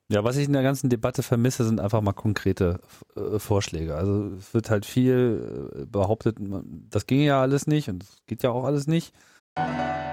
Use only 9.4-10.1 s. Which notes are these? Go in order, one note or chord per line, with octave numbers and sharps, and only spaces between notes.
E2 D3 F#5
E5
D5 F#5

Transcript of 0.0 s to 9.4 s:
ja, was ich in der ganzen Debatte vermisse, sind einfach mal konkrete äh, Vorschläge. Also es wird halt viel äh, behauptet, das ginge ja alles nicht und es geht ja auch alles nicht.